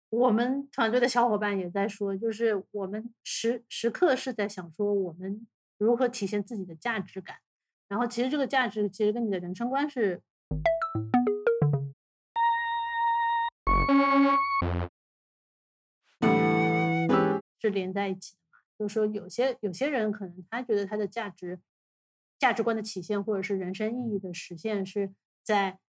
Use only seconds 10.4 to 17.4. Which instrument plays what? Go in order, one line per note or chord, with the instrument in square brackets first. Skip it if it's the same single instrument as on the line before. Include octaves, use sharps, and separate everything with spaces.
[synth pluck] G#1
E5
E6
A2
B3
G#4
A#4
D3
C#3
[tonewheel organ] A#5
[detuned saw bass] F#1 [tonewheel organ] C#6
[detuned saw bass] C#4
F2
[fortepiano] A2 D3 G3 [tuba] E3 [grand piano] A3 [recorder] F#5
[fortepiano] G#2 C#4 E6 [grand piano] G4 G#4 [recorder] B4